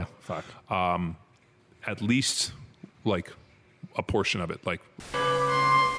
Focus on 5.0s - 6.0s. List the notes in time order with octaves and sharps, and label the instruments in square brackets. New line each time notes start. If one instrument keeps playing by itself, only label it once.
[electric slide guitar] C#3 B4 C#5 [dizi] D6
[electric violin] C6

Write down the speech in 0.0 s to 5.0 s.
yeah. Fuck. At least like a portion of it, like